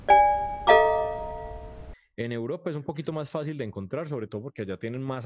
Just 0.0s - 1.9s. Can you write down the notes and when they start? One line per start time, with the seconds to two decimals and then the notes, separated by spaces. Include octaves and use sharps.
0.09 D5 G#5
0.67 A4 D#5 F5 A#5 D6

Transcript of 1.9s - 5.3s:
En Europa es un poquito más fácil de encontrar, sobre todo porque allá tienen más